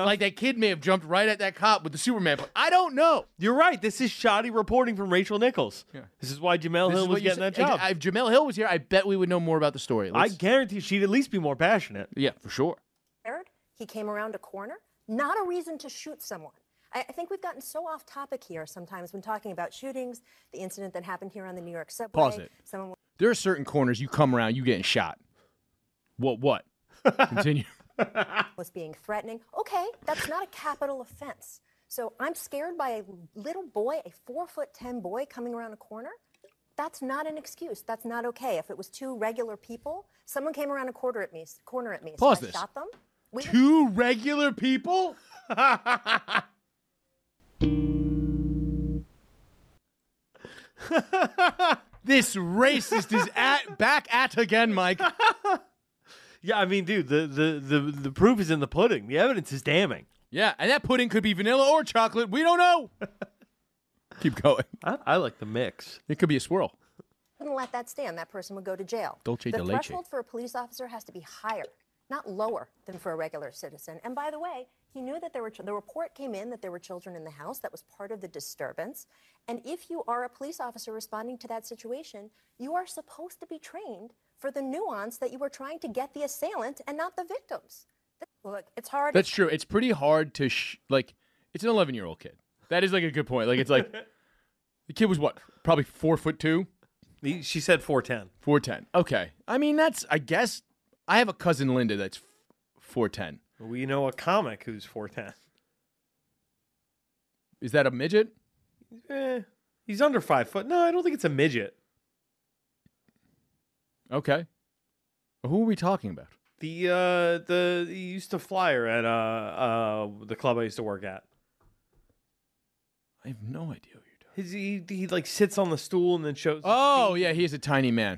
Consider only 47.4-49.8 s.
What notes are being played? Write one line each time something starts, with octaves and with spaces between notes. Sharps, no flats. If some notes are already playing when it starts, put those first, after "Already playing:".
B1 D#3 C#4 D4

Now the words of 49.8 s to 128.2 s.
this racist is at back at again, Mike. Yeah, I mean, dude, the, the the the proof is in the pudding. The evidence is damning. Yeah, and that pudding could be vanilla or chocolate. We don't know. Keep going. I, I like the mix. It could be a swirl. wouldn't let that stand. That person would go to jail. Dolce the de leche. threshold for a police officer has to be higher, not lower than for a regular citizen. And by the way, he knew that there were ch- the report came in that there were children in the house. That was part of the disturbance. And if you are a police officer responding to that situation, you are supposed to be trained for the nuance that you were trying to get the assailant and not the victims. Th- Look, it's hard. That's true. It's pretty hard to sh- like. It's an 11 year old kid. That is like a good point. Like it's like the kid was what? Probably four foot two, He- She said 410. four ten. Okay. I mean that's. I guess I have a cousin Linda that's four ten. We know a comic who's 410. Is that a midget? Eh, he's under five foot. No, I don't think it's a midget. Okay. Who are we talking about? The uh the he used to flyer at uh uh the club I used to work at. I have no idea what you're talking. His, he he like sits on the stool and then shows. Oh yeah, he is a tiny man.